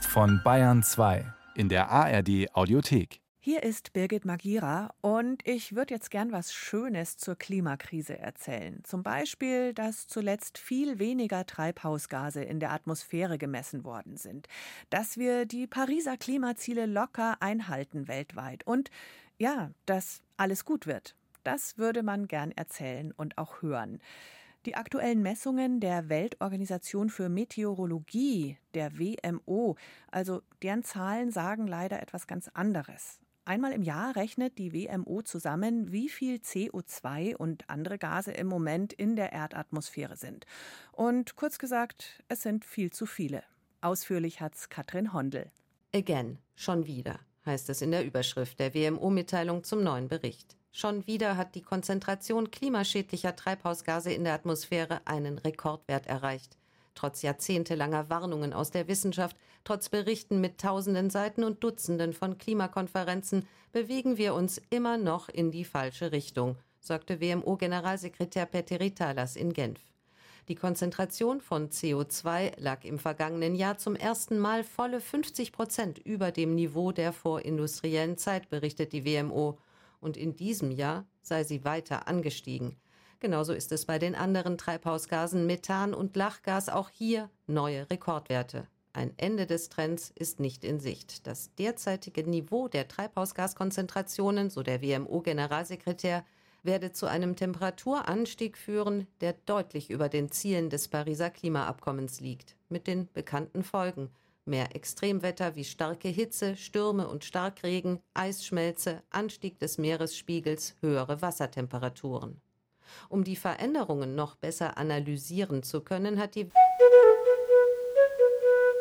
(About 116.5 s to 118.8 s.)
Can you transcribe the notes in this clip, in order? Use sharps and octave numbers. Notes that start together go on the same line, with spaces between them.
F#5
B4
B4
A4
B4
B4
C#5
B4
B4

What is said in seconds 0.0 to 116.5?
von Bayern 2 in der ARD Audiothek. Hier ist Birgit Magira und ich würde jetzt gern was Schönes zur Klimakrise erzählen. Zum Beispiel, dass zuletzt viel weniger Treibhausgase in der Atmosphäre gemessen worden sind, dass wir die Pariser Klimaziele locker einhalten weltweit und ja, dass alles gut wird. Das würde man gern erzählen und auch hören. Die aktuellen Messungen der Weltorganisation für Meteorologie, der WMO, also deren Zahlen sagen leider etwas ganz anderes. Einmal im Jahr rechnet die WMO zusammen, wie viel CO2 und andere Gase im Moment in der Erdatmosphäre sind. Und kurz gesagt, es sind viel zu viele. Ausführlich hat's Katrin Hondel. Again, schon wieder, heißt es in der Überschrift der WMO-Mitteilung zum neuen Bericht. Schon wieder hat die Konzentration klimaschädlicher Treibhausgase in der Atmosphäre einen Rekordwert erreicht. Trotz jahrzehntelanger Warnungen aus der Wissenschaft, trotz Berichten mit tausenden Seiten und Dutzenden von Klimakonferenzen bewegen wir uns immer noch in die falsche Richtung, sagte WMO-Generalsekretär Petteri Talas in Genf. Die Konzentration von CO2 lag im vergangenen Jahr zum ersten Mal volle 50 Prozent über dem Niveau der vorindustriellen Zeit, berichtet die WMO und in diesem Jahr sei sie weiter angestiegen. Genauso ist es bei den anderen Treibhausgasen Methan und Lachgas auch hier neue Rekordwerte. Ein Ende des Trends ist nicht in Sicht. Das derzeitige Niveau der Treibhausgaskonzentrationen, so der WMO-Generalsekretär, werde zu einem Temperaturanstieg führen, der deutlich über den Zielen des Pariser Klimaabkommens liegt, mit den bekannten Folgen Mehr Extremwetter wie starke Hitze, Stürme und Starkregen, Eisschmelze, Anstieg des Meeresspiegels, höhere Wassertemperaturen. Um die Veränderungen noch besser analysieren zu können, hat die